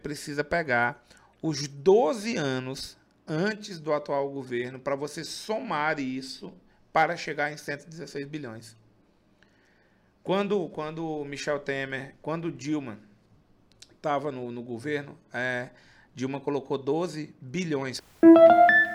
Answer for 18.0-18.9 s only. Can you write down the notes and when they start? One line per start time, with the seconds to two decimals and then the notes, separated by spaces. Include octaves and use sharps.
18.23 E4
18.36 E5
18.50 F5
18.69 A6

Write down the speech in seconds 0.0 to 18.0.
precisa pegar os 12 anos antes do atual governo para você somar isso para chegar em 116 bilhões. Quando, quando Michel Temer, quando Dilma estava no, no governo, é, Dilma colocou 12 bilhões,